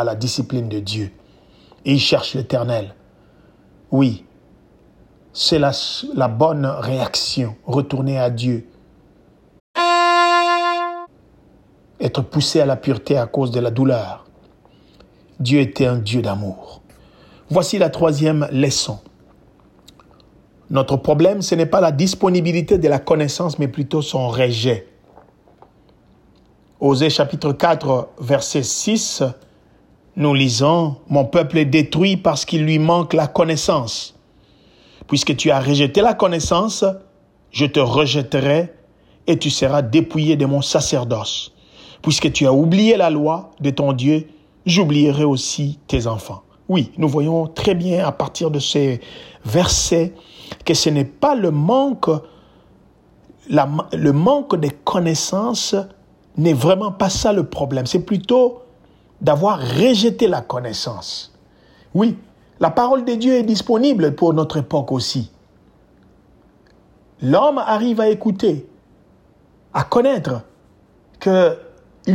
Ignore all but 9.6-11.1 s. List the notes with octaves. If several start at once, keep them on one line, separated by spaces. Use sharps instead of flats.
F4